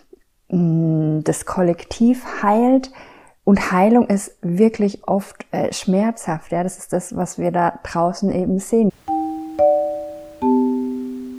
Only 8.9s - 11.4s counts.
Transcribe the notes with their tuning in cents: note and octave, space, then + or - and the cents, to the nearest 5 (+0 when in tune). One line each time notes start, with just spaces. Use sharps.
D#4 +35 G5 +0
D5 +5 F#5 +0
B3 +45 G4 +0 A5 +0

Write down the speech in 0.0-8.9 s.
mm, das Kollektiv heilt und Heilung ist wirklich oft äh, schmerzhaft. Ja, das ist das, was wir da draußen eben sehen.